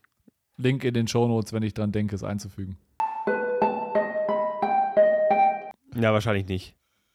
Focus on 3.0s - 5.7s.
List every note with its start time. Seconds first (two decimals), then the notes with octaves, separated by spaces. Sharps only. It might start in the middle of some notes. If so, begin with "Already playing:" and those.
Already playing: A5
3.27 B4
3.62 A5
3.95 D#5
4.29 B5
4.62 G5
4.97 D#5
5.30 G5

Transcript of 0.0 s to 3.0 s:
Link in den Shownotes, wenn ich dran denke, es einzufügen.